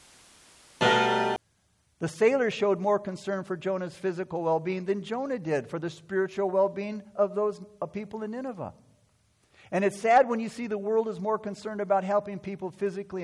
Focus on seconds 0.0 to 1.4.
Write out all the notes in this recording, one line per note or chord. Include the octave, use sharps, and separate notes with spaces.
B2 G3 A3 A#4 F#5 A5